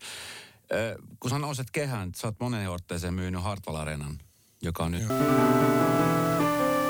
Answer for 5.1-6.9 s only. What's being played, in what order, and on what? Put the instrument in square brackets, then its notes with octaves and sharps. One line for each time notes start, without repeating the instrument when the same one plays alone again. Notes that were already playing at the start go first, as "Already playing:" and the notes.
Already playing: [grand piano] C3 [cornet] E5
[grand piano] D3
C3
B2
C3
D3
E3
E3
[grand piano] D4 [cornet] D5
[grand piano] C4